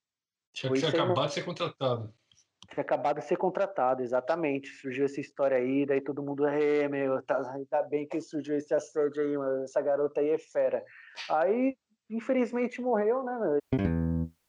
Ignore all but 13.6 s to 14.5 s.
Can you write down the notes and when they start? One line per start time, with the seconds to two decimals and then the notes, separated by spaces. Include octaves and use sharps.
13.73 C3
13.79 G2
13.85 E2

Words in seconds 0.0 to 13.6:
Tinha, tinha acabado de ser contratado. Tinha acabado de ser contratado, exatamente. Surgiu essa história aí, daí todo mundo, é, meu, tá, tá bem que surgiu esse assédio aí, essa garota aí é fera. Aí infelizmente morreu, né?